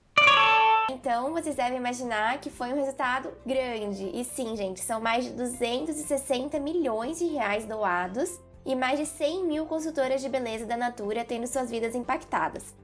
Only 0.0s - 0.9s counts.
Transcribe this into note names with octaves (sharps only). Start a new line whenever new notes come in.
D5
C#5
A4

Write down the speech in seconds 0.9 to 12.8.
Então vocês devem imaginar que foi um resultado grande. E sim, gente, são mais de 260 milhões de reais doados e mais de 100 mil consultoras de beleza da Natura tendo suas vidas impactadas.